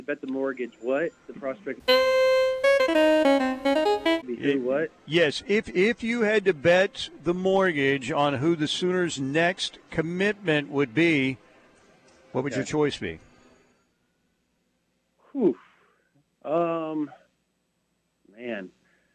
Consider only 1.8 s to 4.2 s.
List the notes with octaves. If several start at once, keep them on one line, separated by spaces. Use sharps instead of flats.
C5
C#5
C5
E4
D#4
C#4
C4
C#4
D#4
G#4
E4